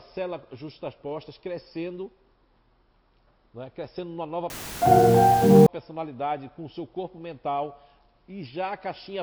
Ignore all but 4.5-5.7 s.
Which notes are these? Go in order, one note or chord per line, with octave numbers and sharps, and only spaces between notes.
F5
A#2 F#3 A#3 F#5
G5
D3 G3 A#3